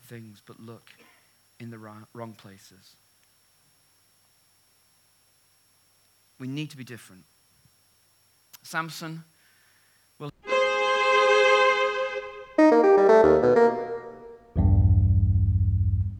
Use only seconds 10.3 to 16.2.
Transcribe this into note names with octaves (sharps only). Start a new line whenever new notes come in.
G#4 C5
D#4
A#3
G4
G3
A3
D#2
B2
A#3
A#1 E2 G2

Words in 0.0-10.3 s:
things, but look in the wrong places. We need to be different. Samson, well,